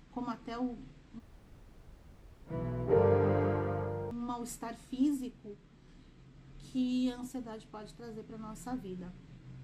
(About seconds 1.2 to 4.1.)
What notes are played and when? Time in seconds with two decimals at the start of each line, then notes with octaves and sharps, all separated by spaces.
2.47 B1 E3
2.88 G2 D3 F3 G4 A4 A#4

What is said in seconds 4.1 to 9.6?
mal-estar físico que a ansiedade pode trazer para nossa vida.